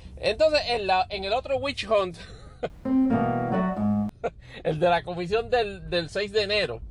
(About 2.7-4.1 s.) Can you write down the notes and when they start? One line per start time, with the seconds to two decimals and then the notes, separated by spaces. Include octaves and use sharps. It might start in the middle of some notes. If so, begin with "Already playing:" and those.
2.85 C4
3.10 B2 E3 G3 A#3
3.52 F#3 F#4 D5 E5 F#5
3.77 G#2